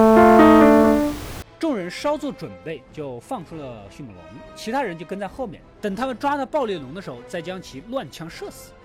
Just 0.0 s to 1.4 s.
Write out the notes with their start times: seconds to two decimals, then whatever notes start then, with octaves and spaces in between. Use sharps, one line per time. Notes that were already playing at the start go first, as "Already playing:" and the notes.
Already playing: A3
0.16 F4
0.39 D#4
0.61 D4
0.84 D4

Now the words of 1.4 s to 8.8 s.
众人稍作准备，就放出了迅猛龙，其他人就跟在后面，等他们抓到暴烈龙的时候，再将其乱枪射死。